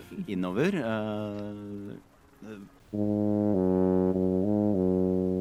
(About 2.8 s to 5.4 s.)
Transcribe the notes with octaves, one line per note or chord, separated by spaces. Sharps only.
G#2
F#2
F#2
G#2
F#2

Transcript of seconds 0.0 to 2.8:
innover. eh,